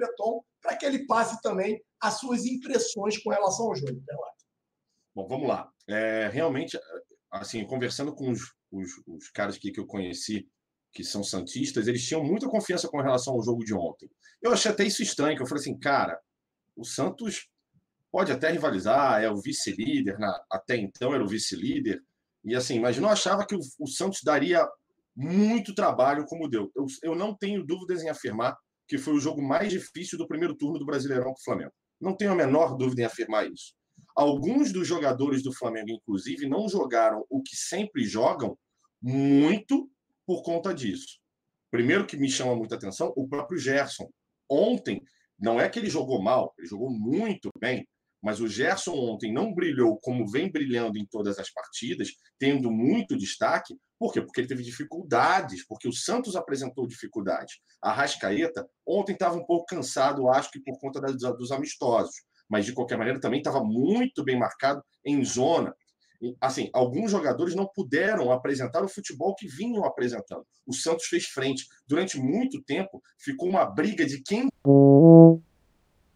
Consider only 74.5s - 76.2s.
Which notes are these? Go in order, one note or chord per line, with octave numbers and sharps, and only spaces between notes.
C#3
E3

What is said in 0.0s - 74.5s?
Beton para que ele passe também as suas impressões com relação ao jogo. Bom, vamos lá. É, realmente, assim, conversando com os, os, os caras que, que eu conheci, que são santistas, eles tinham muita confiança com relação ao jogo de ontem. Eu achei até isso estranho, que eu falei assim, cara, o Santos pode até rivalizar, é o vice-líder, até então era o vice-líder, e assim, mas não achava que o, o, Santos daria muito trabalho como deu. Eu, eu não tenho dúvidas em afirmar que foi o jogo mais difícil do primeiro turno do Brasileirão com o Flamengo. Não tenho a menor dúvida em afirmar isso. Alguns dos jogadores do Flamengo, inclusive, não jogaram o que sempre jogam muito por conta disso. Primeiro que me chama muita atenção, o próprio Gerson. Ontem, não é que ele jogou mal, ele jogou muito bem, mas o Gerson ontem não brilhou como vem brilhando em todas as partidas, tendo muito destaque. Por quê? Porque ele teve dificuldades, porque o Santos apresentou dificuldades. A Rascaeta ontem estava um pouco cansado, acho que por conta dos amistosos, mas de qualquer maneira também estava muito bem marcado em zona. Assim, alguns jogadores não puderam apresentar o futebol que vinham apresentando. O Santos fez frente. Durante muito tempo, ficou uma briga de quem